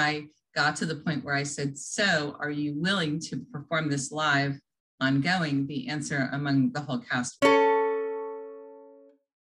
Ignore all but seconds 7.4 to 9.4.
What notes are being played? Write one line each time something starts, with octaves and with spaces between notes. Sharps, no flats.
C#4 A4